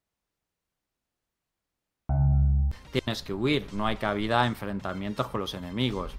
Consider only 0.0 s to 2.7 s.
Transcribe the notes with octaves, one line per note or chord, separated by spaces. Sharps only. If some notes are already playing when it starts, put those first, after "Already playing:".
C#2